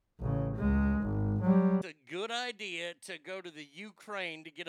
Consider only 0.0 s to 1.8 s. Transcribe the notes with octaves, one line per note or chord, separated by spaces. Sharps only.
A1 C#3
C#2 G#3
G#1
F#3 G3